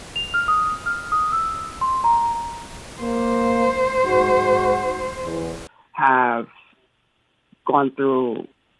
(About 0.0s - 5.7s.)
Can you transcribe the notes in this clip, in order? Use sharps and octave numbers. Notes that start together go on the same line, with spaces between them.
F7
F6
D#6
F6
D#6
E6
C6
A#5
A#3 C5
G#2 F#4
E2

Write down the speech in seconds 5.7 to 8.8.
have gone through